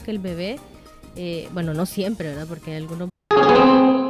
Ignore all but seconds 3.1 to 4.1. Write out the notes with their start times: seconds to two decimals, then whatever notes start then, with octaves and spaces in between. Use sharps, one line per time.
3.31 G#4
3.37 C#4
3.43 G#4
3.49 B3
3.55 C4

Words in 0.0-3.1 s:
que el bebé eh, bueno, no siempre, ¿verdad? Porque hay algunos